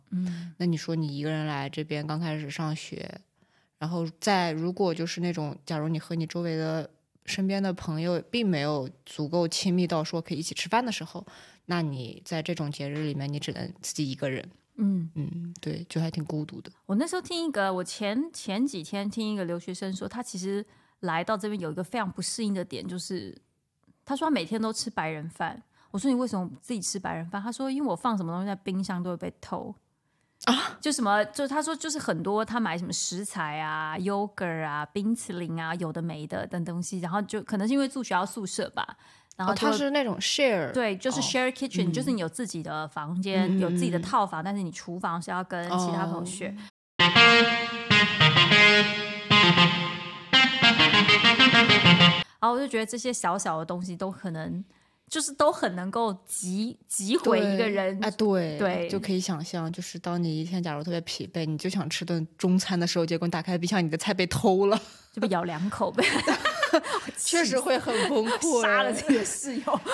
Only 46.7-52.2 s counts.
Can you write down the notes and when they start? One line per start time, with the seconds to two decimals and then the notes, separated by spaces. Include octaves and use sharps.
47.00 F3
47.16 A#3
47.91 G#3
48.21 D#3
48.37 F3
48.52 G#3
49.32 G#3
49.43 F3
49.58 F3
50.34 C4
50.64 A#3
50.80 D#3
50.94 G#3
51.09 G#3
51.25 A#3
51.40 C4
51.54 A#3
51.69 G#3
51.85 F3
52.00 F3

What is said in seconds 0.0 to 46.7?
嗯，那你说你一个人来这边，刚开始上学。然后在如果就是那种，假如你和你周围的身边的朋友并没有足够亲密到说可以一起吃饭的时候，那你在这种节日里面，你只能自己一个人。嗯嗯，对，就还挺孤独的。我那时候听一个，我前前几天听一个留学生说，他其实来到这边有一个非常不适应的点，就是他说他每天都吃白人饭。我说你为什么自己吃白人饭？他说因为我放什么东西在冰箱都会被偷。啊，就什么，就他说，就是很多他买什么食材啊、yogurt 啊、冰淇淋啊，有的没的等东西，然后就可能是因为住学校宿舍吧，然后他是那种 share，对，就是 share kitchen，就是你有自己的房间，有自己的套房，但是你厨房是要跟其他朋友 share，